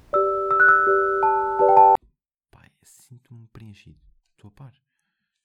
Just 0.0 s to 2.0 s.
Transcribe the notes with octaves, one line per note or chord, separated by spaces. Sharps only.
G4 B4 D5 E6
E6
F#6
E6
G4 B4 D5
A5
G4 B4 D5 A5
G5
A5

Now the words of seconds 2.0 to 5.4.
Pai, sinto-me preenchido. Estou a par.